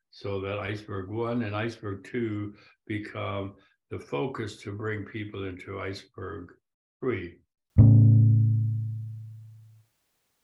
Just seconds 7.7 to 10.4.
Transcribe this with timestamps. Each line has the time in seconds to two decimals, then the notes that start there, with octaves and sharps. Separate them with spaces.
7.78 A2 C#3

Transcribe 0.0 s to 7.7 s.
so that iceberg one and iceberg two become the focus to bring people into iceberg three.